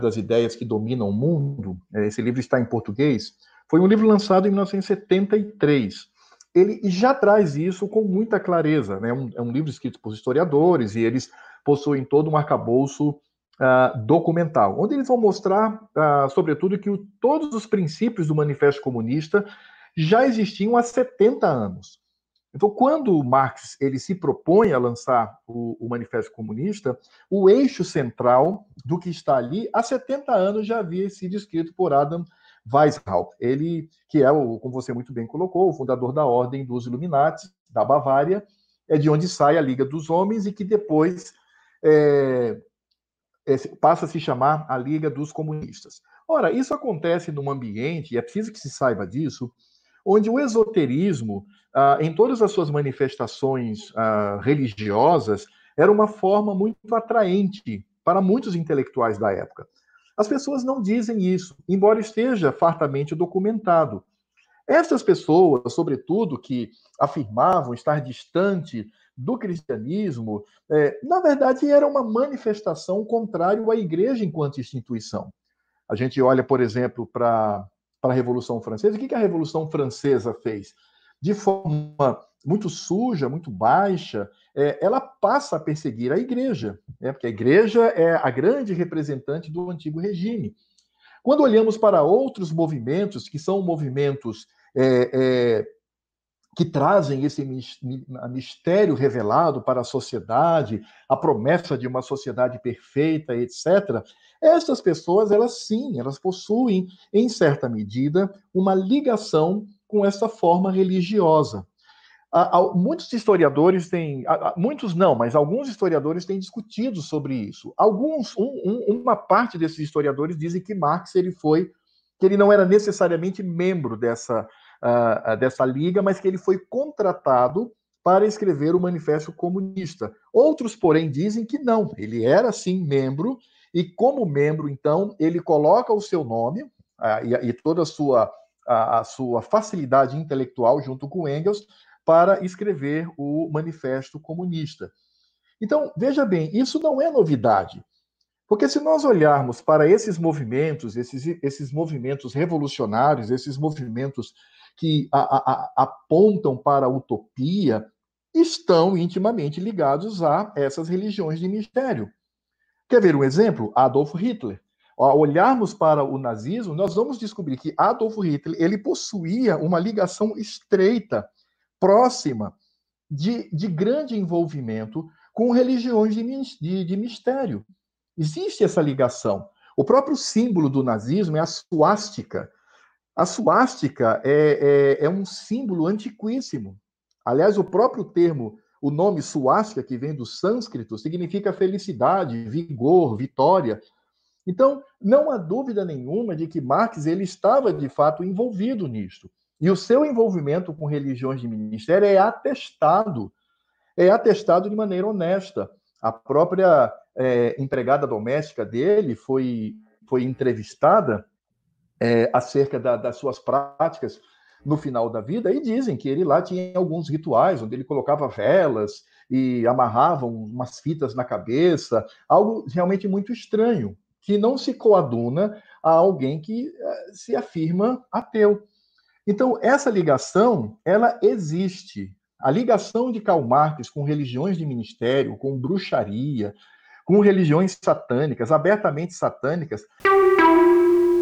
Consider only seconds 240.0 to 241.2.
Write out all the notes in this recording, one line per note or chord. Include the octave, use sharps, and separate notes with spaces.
G4
F#4
E4
F4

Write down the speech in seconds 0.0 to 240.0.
das ideias que dominam o mundo. É, esse livro está em português. Foi um livro lançado em 1973. Ele já traz isso com muita clareza. Né? É um, livro escrito por historiadores e eles possuem todo um arcabouço uh, documental, onde eles vão mostrar, uh, sobretudo, que o, todos os princípios do Manifesto Comunista já existiam há 70 anos. Então, quando Marx ele se propõe a lançar o, o, Manifesto Comunista, o eixo central do que está ali há 70 anos já havia sido escrito por Adam Weishaupt, ele que é, o, como você muito bem colocou, o fundador da Ordem dos Illuminati da Bavária, é de onde sai a Liga dos Homens e que depois é, é, passa a se chamar a Liga dos Comunistas. Ora, isso acontece num ambiente, e é preciso que se saiba disso, onde o esoterismo, ah, em todas as suas manifestações ah, religiosas, era uma forma muito atraente para muitos intelectuais da época. As pessoas não dizem isso, embora esteja fartamente documentado. Essas pessoas, sobretudo, que afirmavam estar distante do cristianismo, é, na verdade, era uma manifestação contrária à igreja enquanto instituição. A gente olha, por exemplo, para a Revolução Francesa. O que, que a Revolução Francesa fez? De forma muito suja, muito baixa, é, ela passa a perseguir a igreja, né? porque a igreja é a grande representante do antigo regime. Quando olhamos para outros movimentos, que são movimentos é, é, que trazem esse mistério revelado para a sociedade, a promessa de uma sociedade perfeita, etc. Essas pessoas, elas sim, elas possuem, em certa medida, uma ligação com essa forma religiosa. Muitos historiadores têm, muitos não, mas alguns historiadores têm discutido sobre isso. Alguns, um, um, uma parte desses historiadores dizem que Marx ele foi, que ele não era necessariamente membro dessa uh, dessa liga, mas que ele foi contratado para escrever o Manifesto Comunista. Outros, porém, dizem que não, ele era sim membro, e como membro, então, ele coloca o seu nome uh, e, e, toda a sua, a, a sua facilidade intelectual, junto com Engels, para escrever o Manifesto Comunista. Então, veja bem, isso não é novidade. Porque se nós olharmos para esses movimentos, esses, esses movimentos revolucionários, esses movimentos que a, a, apontam para a utopia estão intimamente ligados a essas religiões de mistério. Quer ver um exemplo? Adolf Hitler. Ao olharmos para o nazismo, nós vamos descobrir que Adolf Hitler ele possuía uma ligação estreita, próxima, de, de grande envolvimento com religiões de, de, de mistério. Existe essa ligação. O próprio símbolo do nazismo é a suástica, a suástica é, é, é, um símbolo antiquíssimo. Aliás, o próprio termo, o nome suástica, que vem do sânscrito, significa felicidade, vigor, vitória. Então, não há dúvida nenhuma de que Marx ele estava, de fato, envolvido nisto. E o seu envolvimento com religiões de ministério é atestado. É atestado de maneira honesta. A própria é, empregada doméstica dele foi, foi entrevistada é, acerca da, das suas práticas no final da vida e dizem que ele lá tinha alguns rituais onde ele colocava velas e amarrava umas fitas na cabeça, algo realmente muito estranho, que não se coaduna a alguém que uh, se afirma ateu. Então, essa ligação, ela existe. A ligação de Karl Marx com religiões de ministério, com bruxaria, com religiões satânicas, abertamente satânicas,